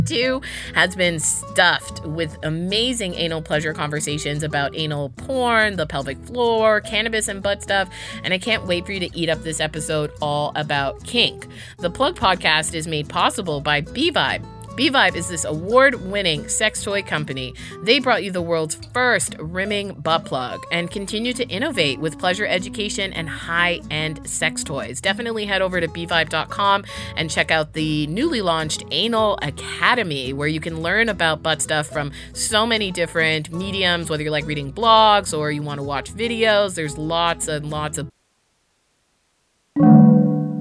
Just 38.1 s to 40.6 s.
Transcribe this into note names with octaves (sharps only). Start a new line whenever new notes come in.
D#3 E3 G3 A3 D4